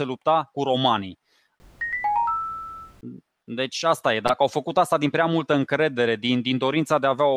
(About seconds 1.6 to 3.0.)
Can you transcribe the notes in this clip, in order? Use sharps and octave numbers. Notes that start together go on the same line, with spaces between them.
A#6
B6
G#5
A#5
E6